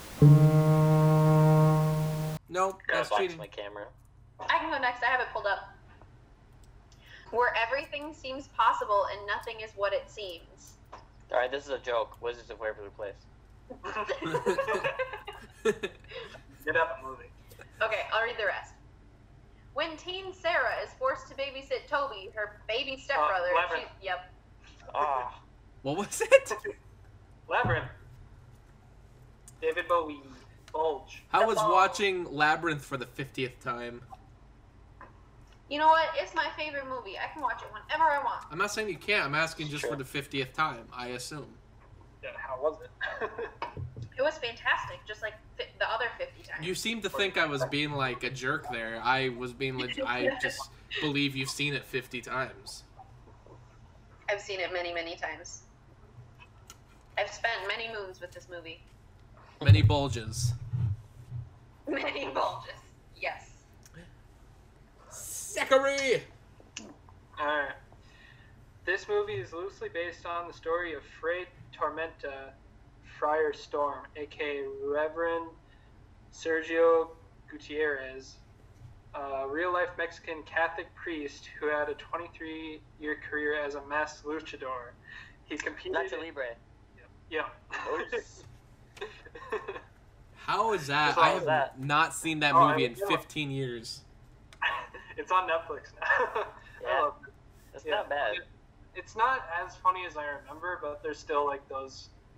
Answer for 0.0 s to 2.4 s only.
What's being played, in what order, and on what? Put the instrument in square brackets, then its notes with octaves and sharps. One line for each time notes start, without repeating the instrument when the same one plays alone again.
[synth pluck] D3 [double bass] D#3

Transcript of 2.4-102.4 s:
No, Nope, that's Letterboxd cheating. my camera. I can go next. I have it pulled up. Where everything seems possible and nothing is what it seems. All right, this is a joke. Wizards of Waverly Place. Get up the movie. Okay, I'll read the rest. When teen Sarah is forced to babysit Toby, her baby stepbrother, Uh, Labyrinth. she, yep. Ah, what was it? Labyrinth. David Bowie. Bulge. I was ball. watching Labyrinth for the fiftieth time. You know what? It's my favorite movie. I can watch it whenever I want. I'm not saying you can't. I'm asking just Sure. for the fiftieth time. I assume. Yeah, how was it? It was fantastic, just like the other 50 times. You seem to think I was being like a jerk there. I was being leg- I just believe you've seen it fifty times. I've seen it many, many times. I've spent many moons with this movie. Many bulges. Many bulges. Yes. Zachary. Alright. This movie is loosely based on the story of Fray Tormenta, Friar Storm, aka Reverend Sergio Gutierrez, a real life Mexican Catholic priest who had a 23 year career as a masked luchador. He competed. Nacho Libre. Yeah. Oops. How is that? Just I have that. not seen that Oh, movie I in 15 years. it's on Netflix now. Yeah. love it. It's Yeah. not bad. It's not as funny as I remember, but there's still like those